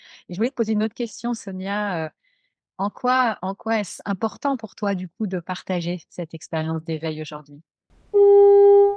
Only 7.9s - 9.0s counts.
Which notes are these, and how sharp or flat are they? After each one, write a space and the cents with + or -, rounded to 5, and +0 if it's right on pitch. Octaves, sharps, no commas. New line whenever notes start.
G4 +45